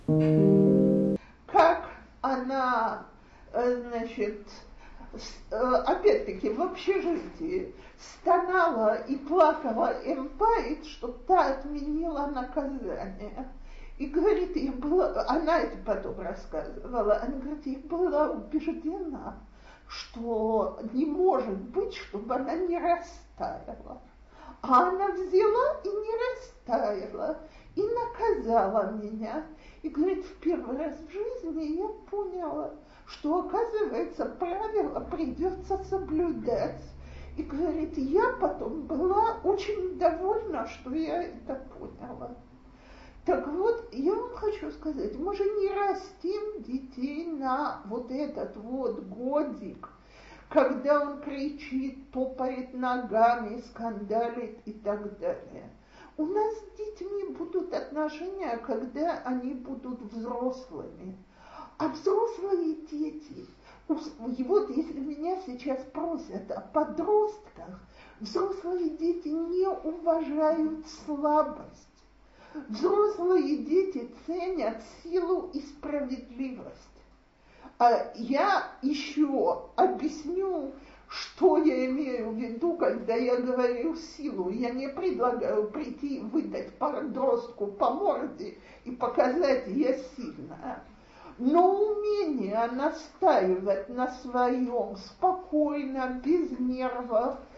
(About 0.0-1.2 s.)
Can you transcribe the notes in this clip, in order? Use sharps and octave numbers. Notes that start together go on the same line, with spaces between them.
D#3
G3
C4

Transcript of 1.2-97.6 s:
как она, э, значит, э, опять-таки в общежитии стонала и плакала Эмпайт, что та отменила наказание. И говорит, я была, она это потом рассказывала, она говорит, я была убеждена, что не может быть, чтобы она не растаяла. А она взяла и не растаяла, и наказала меня. И говорит, в первый раз в жизни я поняла, что, оказывается, правила придется соблюдать. И говорит, я потом была очень довольна, что я это поняла. Так вот, я вам хочу сказать, мы же не растим детей на вот этот вот годик, когда он кричит, топает ногами, скандалит и так далее. У нас с детьми будут отношения, когда они будут взрослыми. А взрослые дети, и вот если меня сейчас просят о подростках, взрослые дети не уважают слабость. Взрослые дети ценят силу и справедливость. А я еще объясню, что я имею в виду, когда я говорю силу. Я не предлагаю прийти выдать подростку по морде и показать, я сильная. Но умение настаивать на своем спокойно, без нервов,